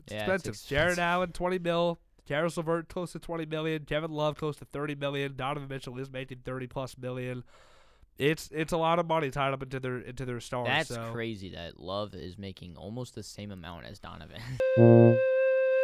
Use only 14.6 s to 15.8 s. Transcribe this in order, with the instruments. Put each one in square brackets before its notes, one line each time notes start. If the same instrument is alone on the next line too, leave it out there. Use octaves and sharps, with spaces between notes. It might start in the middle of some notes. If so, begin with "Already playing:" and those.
Already playing: [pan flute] C5
[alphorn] A#2